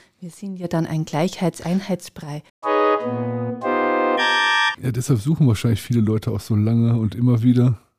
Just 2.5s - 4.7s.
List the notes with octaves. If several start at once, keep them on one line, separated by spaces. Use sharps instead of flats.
D#4 G#4 B4 C#5 D#5
A#2 B3
B3 D#4 F4 G4 C5
A5 A#5 D6 G6 G#6